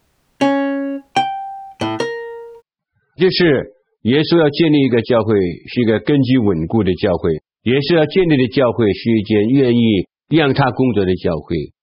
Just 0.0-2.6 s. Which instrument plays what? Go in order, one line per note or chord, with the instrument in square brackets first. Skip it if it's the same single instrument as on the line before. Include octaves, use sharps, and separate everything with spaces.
[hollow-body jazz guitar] C#4
G5
A2
A#4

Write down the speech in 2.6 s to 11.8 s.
就是耶稣要建立一个教会，是一个根基稳固的教会；耶稣要建立的教会，是一间愿意让他工作的教会。